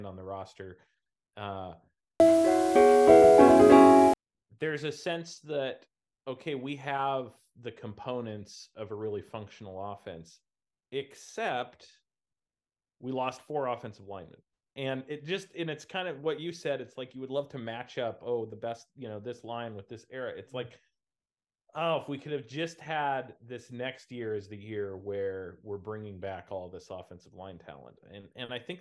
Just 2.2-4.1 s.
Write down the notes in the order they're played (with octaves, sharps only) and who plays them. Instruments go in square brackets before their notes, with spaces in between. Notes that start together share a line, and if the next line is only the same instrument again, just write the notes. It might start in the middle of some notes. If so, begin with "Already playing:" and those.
Already playing: [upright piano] E4
[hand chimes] F#4 C#5 F#5
B3 G#4 C#5 F#5
[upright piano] E4 [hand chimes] G#4 B4 F#5
[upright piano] E4
[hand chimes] B3 F#4 C#5 G#5 [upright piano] C#4
[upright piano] E4
G#4
[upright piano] C#4 [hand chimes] F#4 E5 G#5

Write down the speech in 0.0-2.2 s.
on the roster. Uh,